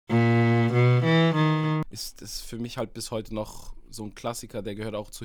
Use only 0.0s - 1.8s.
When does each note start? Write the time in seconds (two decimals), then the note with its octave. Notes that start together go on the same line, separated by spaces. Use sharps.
0.10 A#2
0.73 B2
1.04 E3
1.35 D#3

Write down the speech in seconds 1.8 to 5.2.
Ist das für mich halt bis heute noch so ein Klassiker, der gehört auch zu